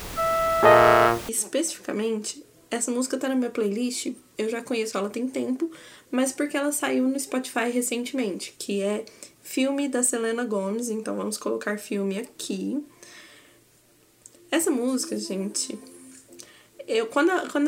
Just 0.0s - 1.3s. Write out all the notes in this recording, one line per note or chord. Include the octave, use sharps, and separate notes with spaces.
E5
A#2 G#4 A4 D#5